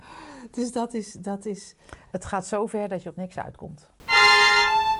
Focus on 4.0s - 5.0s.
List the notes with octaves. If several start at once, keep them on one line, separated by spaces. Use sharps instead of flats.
G#4 A#5 C6 F6 A6 C7
A5